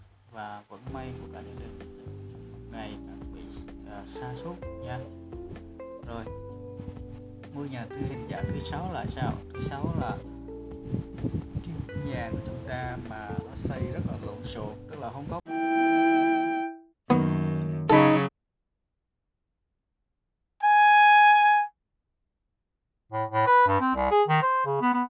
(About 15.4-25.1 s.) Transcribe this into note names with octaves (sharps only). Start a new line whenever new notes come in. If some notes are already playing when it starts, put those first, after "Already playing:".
E4 G5
F#2 D#3 F#3 A#3 B3
C#3 F#3 D#4 A4 F5 B5
G#5
A2
A2
B4
G2
C4
C2
G#4
D#3
C5
C#3
B3
B3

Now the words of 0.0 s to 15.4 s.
Và vận may của cả gia đình sẽ ngày càng bị à, uh, xa suốt nha. Rồi ngôi nhà thứ hình dạng thứ sáu là sao? Thứ sáu là nhà của chúng ta mà nó xây rất là lộn xộn tức là không có